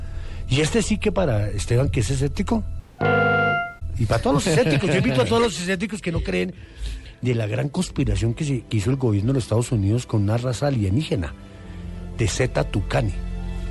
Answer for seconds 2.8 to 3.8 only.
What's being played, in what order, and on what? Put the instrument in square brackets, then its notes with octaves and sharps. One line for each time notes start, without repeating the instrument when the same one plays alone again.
[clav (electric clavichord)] G#1 B3 [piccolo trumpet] F5